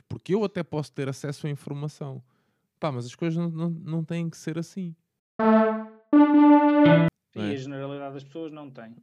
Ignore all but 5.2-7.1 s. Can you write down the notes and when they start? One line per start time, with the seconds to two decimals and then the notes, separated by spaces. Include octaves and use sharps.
5.39 A3
6.13 D4
6.34 D4
6.86 E3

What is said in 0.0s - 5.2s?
Porque eu até posso ter acesso à informação. Pá, mas as coisas não, não, não têm que ser assim.